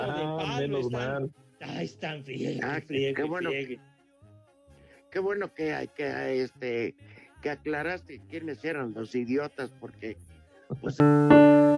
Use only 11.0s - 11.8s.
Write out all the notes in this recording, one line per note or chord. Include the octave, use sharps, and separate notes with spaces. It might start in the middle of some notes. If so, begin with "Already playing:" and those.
Already playing: D3
D4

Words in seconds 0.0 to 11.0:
Ah, palo. menos están, mal. Ay, están friegue, Ah, friegue, qué bueno. friegue. Qué bueno que, que, este, que aclaraste quiénes eran los idiotas, porque pues